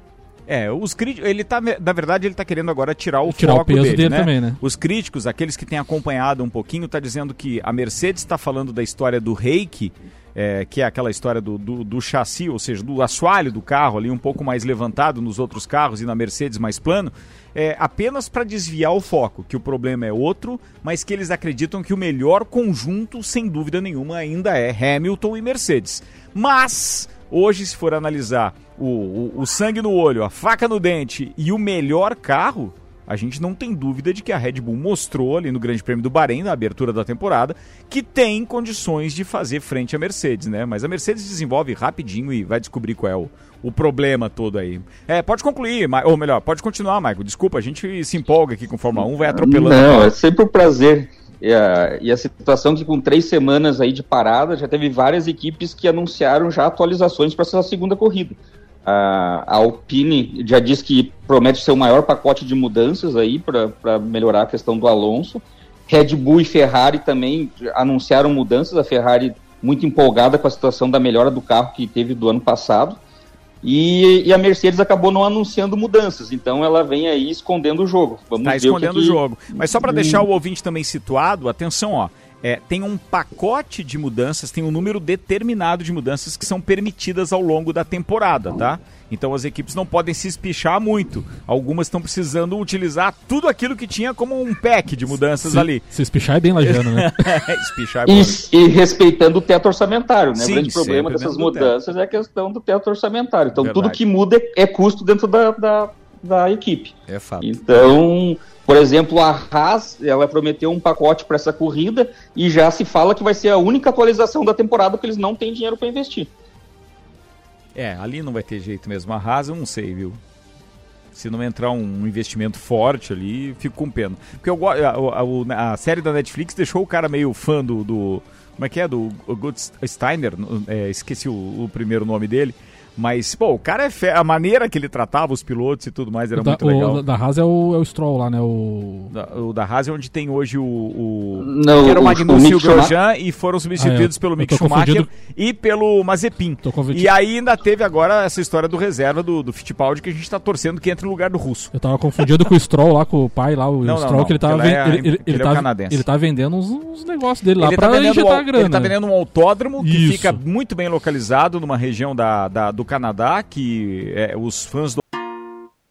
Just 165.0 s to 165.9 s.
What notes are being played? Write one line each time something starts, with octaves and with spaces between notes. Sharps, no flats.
A#3 F4 A#5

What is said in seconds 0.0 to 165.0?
É, os críticos, ele tá, na verdade, ele tá querendo agora tirar o Tirar o foco peso dele, dele né? também, né? Os críticos, aqueles que têm acompanhado um pouquinho, tá dizendo que a Mercedes está falando da história do reiki, é, que é aquela história do, do, do chassi, ou seja, do assoalho do carro ali um pouco mais levantado nos outros carros e na Mercedes mais plano, é, apenas para desviar o foco, que o problema é outro, mas que eles acreditam que o melhor conjunto, sem dúvida nenhuma, ainda é Hamilton e Mercedes. Mas hoje, se for analisar o, o, o sangue no olho, a faca no dente e o melhor carro, a gente não tem dúvida de que a Red Bull mostrou ali no Grande Prêmio do Bahrein, na abertura da temporada, que tem condições de fazer frente à Mercedes, né? Mas a Mercedes desenvolve rapidinho e vai descobrir qual é o, o problema todo aí. É, pode concluir, ou melhor, pode continuar, Michael. Desculpa, a gente se empolga aqui com Fórmula 1, vai atropelando. Não, é sempre um prazer. E a, e a situação que com três semanas aí de parada, já teve várias equipes que anunciaram já atualizações para essa segunda corrida. A, a Alpine já diz que promete ser o maior pacote de mudanças aí para melhorar a questão do Alonso. Red Bull e Ferrari também anunciaram mudanças. A Ferrari muito empolgada com a situação da melhora do carro que teve do ano passado. E, e a Mercedes acabou não anunciando mudanças, então ela vem aí escondendo o jogo. Vamos Tá escondendo o, que o que- jogo. Mas só para deixar o ouvinte também situado, atenção, ó. É, tem um pacote de mudanças, tem um número determinado de mudanças que são permitidas ao longo da temporada, tá? Então as equipes não podem se espichar muito. Algumas estão precisando utilizar tudo aquilo que tinha como um pack de mudanças Se, ali. se espichar é bem lajano, né? Espichar é bom. E, e respeitando o teto orçamentário, né? Sim, o grande problema dessas mudanças é a questão do teto orçamentário. Então, Verdade. tudo que muda é, é custo dentro da, da, da equipe. É fato. Então, por exemplo, a Haas, ela prometeu um pacote para essa corrida e já se fala que vai ser a única atualização da temporada porque eles não têm dinheiro para investir. É, ali não vai ter jeito mesmo. A Haas eu não sei, viu? Se não entrar um investimento forte ali, fico com pena. Porque eu, a, a- a série da Netflix deixou o cara meio fã do. do- como é que é? Do Gut Steiner. é, esqueci o, o primeiro nome dele. Mas, pô, o cara é fe... A maneira que ele tratava os pilotos e tudo mais era o da, muito legal. o da Haas é o, é o Stroll lá, né? O... Da- O da Haas é onde tem hoje o. o... Não, que era o o- Magnussen e o Grosjean e foram substituídos Ah, é. pelo Mick Schumacher confundido- e pelo Mazepin. Tô confundido. E aí ainda teve agora essa história do reserva do, do Fittipaldi que a gente tá torcendo que entre no lugar do russo. Eu tava confundindo com o Stroll lá, com o pai lá, o Não, não, Stroll, não, que ele tava, é- ele, tá, canadense. ele tá vendendo uns, uns negócios dele lá ele, pra tá vendendo, injetar um- grana. ele tá vendendo um autódromo que Isso. fica muito bem localizado numa região da, da- do Canadá, que é, os fãs do